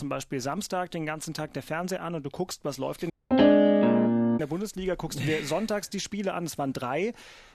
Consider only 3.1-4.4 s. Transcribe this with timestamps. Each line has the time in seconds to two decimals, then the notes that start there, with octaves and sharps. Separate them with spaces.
3.31 C4
3.39 G#3 D4
3.83 A#2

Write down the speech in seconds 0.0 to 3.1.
zum Beispiel Samstag den ganzen Tag der Fernseher an und du guckst, was läuft in